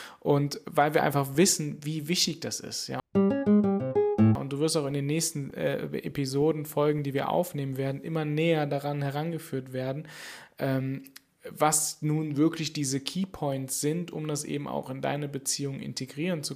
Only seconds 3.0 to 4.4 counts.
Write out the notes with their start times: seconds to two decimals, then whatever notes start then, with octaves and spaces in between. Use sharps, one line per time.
3.15 G3
3.30 C#4
3.46 G#3
3.64 G3
3.80 C3
3.95 G#4
4.18 A2